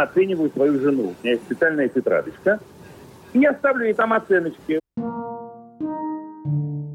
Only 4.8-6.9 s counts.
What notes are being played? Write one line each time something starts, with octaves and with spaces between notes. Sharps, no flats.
A#3
D#4
D3